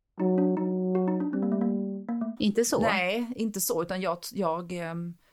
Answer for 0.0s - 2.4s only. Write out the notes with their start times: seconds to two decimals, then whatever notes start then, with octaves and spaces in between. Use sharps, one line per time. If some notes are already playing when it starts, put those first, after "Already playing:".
0.20 F#3 D#4
0.38 D4
0.57 F#3 D#4
0.95 F#4
1.08 D#4
1.20 D4
1.33 G3 C4
1.43 A#3
1.52 A3
1.61 A#3
2.09 A#3
2.21 A3